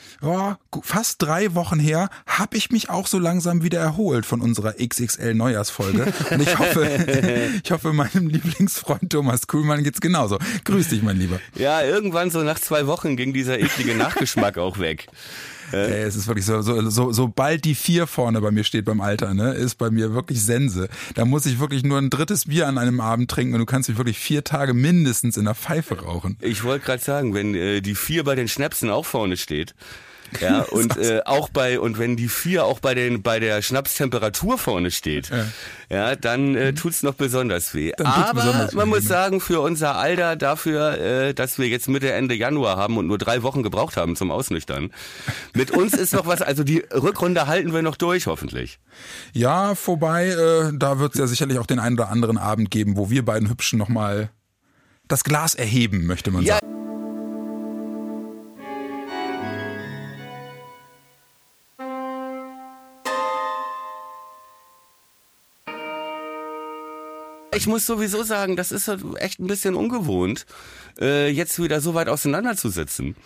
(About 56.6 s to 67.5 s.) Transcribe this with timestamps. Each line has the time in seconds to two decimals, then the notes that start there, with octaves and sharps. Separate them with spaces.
56.62 A3 D4 E4
58.57 C#4 G4 G#4 D5
59.07 C#4 E4 F#4 G4 F#5 A#5
59.39 G#2 B3 C#4 G#4 E5 G#6
59.77 C#3 A6 A#6
60.16 B4 F#5
61.79 C4
63.05 C5 D#5 A5
65.67 D#4 A#4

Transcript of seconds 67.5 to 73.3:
Ja, ich muss sowieso sagen, das ist halt echt ein bisschen ungewohnt äh, jetzt wieder so weit auseinanderzusitzen.